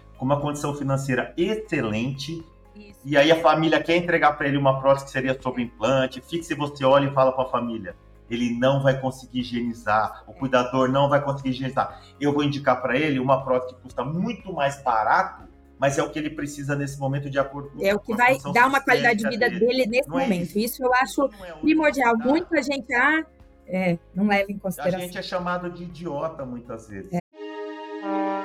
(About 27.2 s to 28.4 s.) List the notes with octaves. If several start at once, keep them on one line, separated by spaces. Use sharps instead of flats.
D#4 G#4 A#5
G3